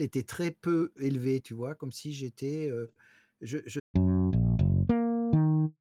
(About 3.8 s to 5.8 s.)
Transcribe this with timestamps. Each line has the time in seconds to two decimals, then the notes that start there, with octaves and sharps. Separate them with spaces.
3.95 F#2
4.33 A#1
4.59 F#1
4.89 A#3
5.33 D#3